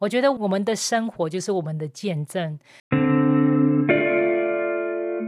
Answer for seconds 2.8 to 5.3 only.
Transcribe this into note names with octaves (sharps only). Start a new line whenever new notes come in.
D3 C4
A3 F4 D5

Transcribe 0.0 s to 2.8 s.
我觉得我们的生活就是我们的见证。